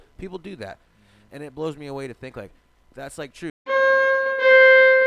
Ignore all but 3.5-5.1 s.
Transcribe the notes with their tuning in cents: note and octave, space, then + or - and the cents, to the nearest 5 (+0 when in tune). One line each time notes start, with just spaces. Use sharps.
C5 +40
C5 +0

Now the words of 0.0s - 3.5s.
People do that, and it blows me away to think like that's like true.